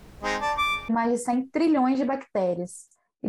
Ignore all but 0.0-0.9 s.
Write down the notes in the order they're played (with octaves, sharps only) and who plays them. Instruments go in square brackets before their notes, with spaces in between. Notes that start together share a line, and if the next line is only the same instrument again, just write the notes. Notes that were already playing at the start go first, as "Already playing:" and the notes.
[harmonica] G#3 C4 D#4
D5 A5
D6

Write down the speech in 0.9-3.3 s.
mais de 100 trilhões de bactérias. E